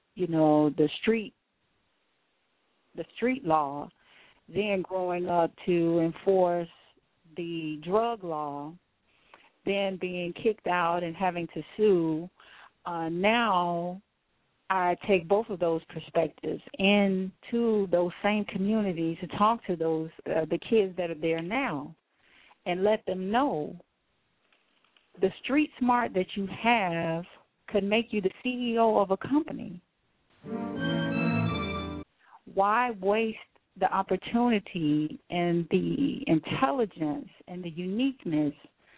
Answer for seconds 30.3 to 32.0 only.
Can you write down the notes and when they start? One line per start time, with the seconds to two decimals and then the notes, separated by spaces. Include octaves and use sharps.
30.44 G2 D3 G3 A#3
30.79 E2 E3 A#3 C#4 G6
31.14 A2 E3 A#3 E6
31.49 E2 D3 G3 D6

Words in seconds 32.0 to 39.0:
why waste the opportunity and the intelligence and the uniqueness